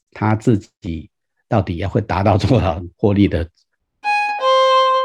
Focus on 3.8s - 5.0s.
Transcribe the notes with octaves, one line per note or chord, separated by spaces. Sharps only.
G#5
C5